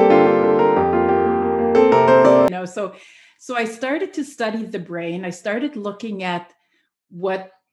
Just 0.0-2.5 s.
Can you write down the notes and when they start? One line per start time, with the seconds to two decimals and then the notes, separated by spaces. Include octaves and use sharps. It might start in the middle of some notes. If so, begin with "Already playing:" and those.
Already playing: G3 A#3 C4 G4 A4
0.10 D3 F4
0.26 D3 G4
0.43 D3 A4
0.59 A#3 A#4
0.76 F2 G4
0.93 A#3 F4
1.09 A#3 G4
1.26 A#3
1.42 A#3
1.59 A#3
1.75 C4 A4
1.92 C3 A#4
2.08 C4 C5
2.25 C3 D5